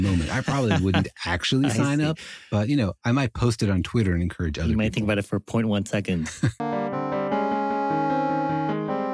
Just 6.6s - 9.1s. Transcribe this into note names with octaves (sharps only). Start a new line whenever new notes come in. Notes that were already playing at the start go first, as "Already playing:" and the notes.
Already playing: D3 A#3
G3
D3 C4
G3
G#3 C#4
G#3
G#3
D#3
C4
D#3
D#3
G#3
G3 C4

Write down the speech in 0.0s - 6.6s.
moment. I probably wouldn't actually sign see. up, but you know, I might post it on Twitter and encourage other You might people. think about it for 0.1 seconds